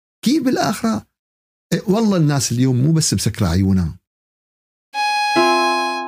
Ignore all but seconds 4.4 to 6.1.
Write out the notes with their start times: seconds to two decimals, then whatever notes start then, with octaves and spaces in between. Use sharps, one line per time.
4.95 G#5
5.36 C4 F4 E5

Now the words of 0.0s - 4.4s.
كيف بالآخرة؟ إيه، والله الناس اليوم مو بس مسكرة عيونها.